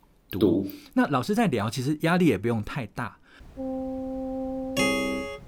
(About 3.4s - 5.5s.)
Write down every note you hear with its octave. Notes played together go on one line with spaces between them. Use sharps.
C4
C2 G#4 C#5